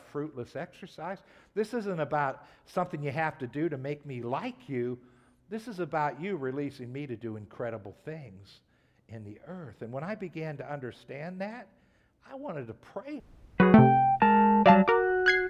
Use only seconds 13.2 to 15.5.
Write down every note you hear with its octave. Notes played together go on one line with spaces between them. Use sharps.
F#3 F#4 G#4 B4
C3 A3 G5
G#3 A#4 A5
F#3 G3 D5 F5 A5
F#4 A#4 D6
F#6 G#6 C7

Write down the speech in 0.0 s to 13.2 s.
fruitless exercise. This isn't about something you have to do to make me like you. This is about you releasing me to do incredible things in the earth. And when I began to understand that, I wanted to pray